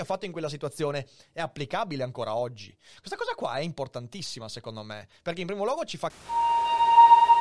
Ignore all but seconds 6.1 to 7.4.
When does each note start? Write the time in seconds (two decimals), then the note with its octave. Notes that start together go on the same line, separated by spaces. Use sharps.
6.32 A#5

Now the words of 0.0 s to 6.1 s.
fatto in quella situazione è applicabile ancora oggi? Questa cosa qua è importantissima, secondo me, perché in primo luogo ci fa